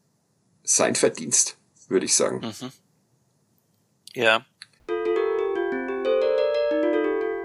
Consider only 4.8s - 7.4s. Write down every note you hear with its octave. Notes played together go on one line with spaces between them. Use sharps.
F4 A4
F4 A4
G4 A#4
G4
F4
C4
G4
A4 C5
A#4 D5
A#4 D5
A#4 D5
D#4
F4
F4 A4
G4
F4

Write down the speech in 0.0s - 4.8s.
sein Verdienst, würde ich sagen. Mhm. Ja.